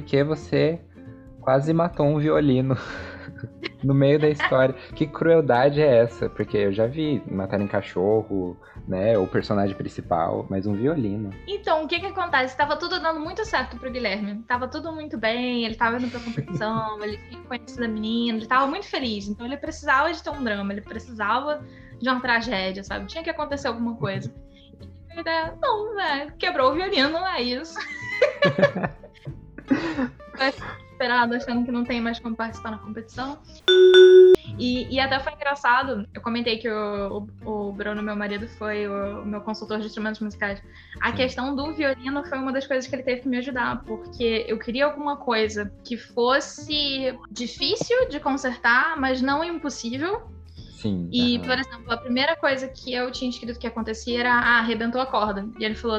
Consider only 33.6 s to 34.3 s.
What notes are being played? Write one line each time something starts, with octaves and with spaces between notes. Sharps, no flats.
F#4
F#4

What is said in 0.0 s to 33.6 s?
que você quase matou um violino no meio da história. Que crueldade é essa? Porque eu já vi matar em cachorro, né? O personagem principal, mas um violino. Então, o que que acontece? Tava tudo dando muito certo pro Guilherme. Tava tudo muito bem, ele tava indo pra competição, ele tinha conhecido a menina, ele tava muito feliz. Então ele precisava de ter um drama, ele precisava de uma tragédia, sabe? Tinha que acontecer alguma coisa. E ideia, não, né? Quebrou o violino, é isso. desesperado, achando que não tem mais como participar na competição.